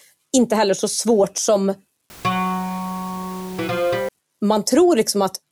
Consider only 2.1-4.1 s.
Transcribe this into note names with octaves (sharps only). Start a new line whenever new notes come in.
F#3
E3
F3
G3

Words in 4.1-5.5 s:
man tror liksom att